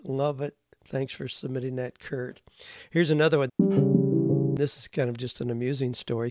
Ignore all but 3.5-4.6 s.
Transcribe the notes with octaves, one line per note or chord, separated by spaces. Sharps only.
G3
C#3
G3
E3
C#3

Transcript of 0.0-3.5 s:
Love it. Thanks for submitting that, Kurt. Here's another one.